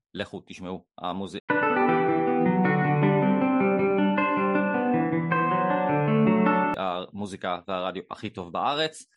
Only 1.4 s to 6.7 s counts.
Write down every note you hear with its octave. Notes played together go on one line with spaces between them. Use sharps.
D4 B4
A4
B3
G4
E3 G4
E3
B3
F#3
D3 F#4
D3
G3 D4
C4
C4
G3
G3
D4
D4 C5
G3
D4
B3
E3
E3
B3 C5
F#3
D4
D3
A3
F#3
D4 A4